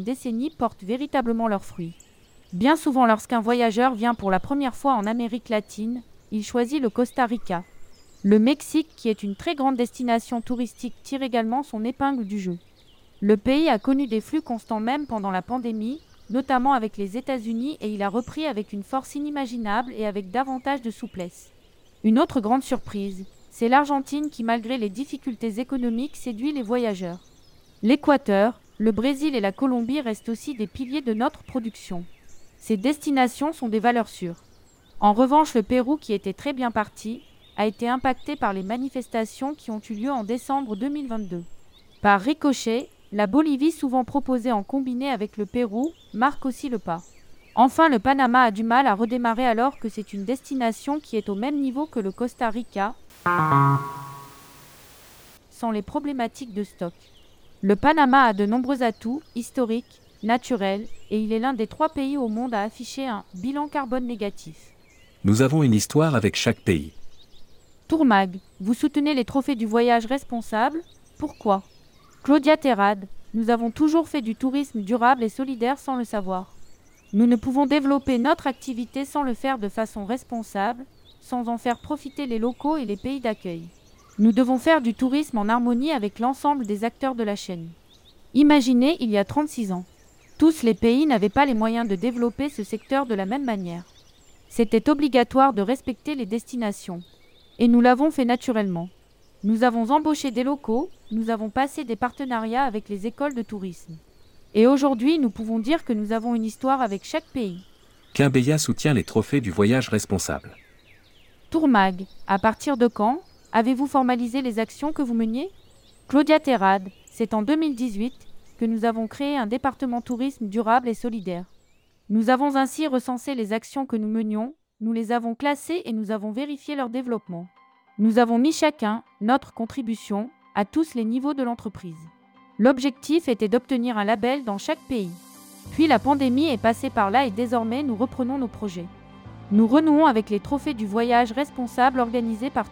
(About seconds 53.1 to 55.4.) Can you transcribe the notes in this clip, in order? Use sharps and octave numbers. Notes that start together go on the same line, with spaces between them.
F3
D#3
C#3